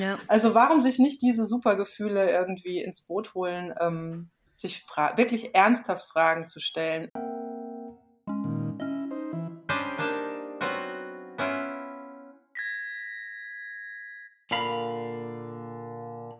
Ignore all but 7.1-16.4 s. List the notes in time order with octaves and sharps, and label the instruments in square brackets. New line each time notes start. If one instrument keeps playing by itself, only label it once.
[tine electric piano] A#3 C4 A#4 E5 F#5 G5
[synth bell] G#3 C#4
[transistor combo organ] A#2 D#3
[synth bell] C#4 D#5 [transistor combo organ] E4
[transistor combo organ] D#4 C5
E3 E4
[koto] G3 C#4 D4 G4 C5 D#5
A#3 D4 D#4 G5 A5
F#3 B3 C4 F4 F#4
B3 C#4 E4 F4
[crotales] G#6 A#6 B6
[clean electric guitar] A#2 D3 A#3 F5 B5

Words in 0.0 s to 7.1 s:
Ja. Also warum sich nicht diese Supergefühle irgendwie ins Boot holen? Ähm, sich wirklich ernsthaft Fragen zu stellen.